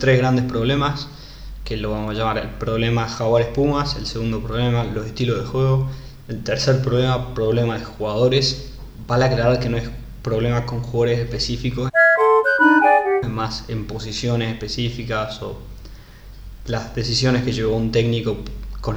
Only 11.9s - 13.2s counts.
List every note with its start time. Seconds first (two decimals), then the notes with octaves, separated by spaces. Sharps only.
11.94 E5 F6 G#6
12.17 A4 F#5 C6
12.44 C#5 F#6 G6
12.60 D4 D#4 B5 F#6
12.82 G#4 D5 G5 G#5
13.04 G4 F#5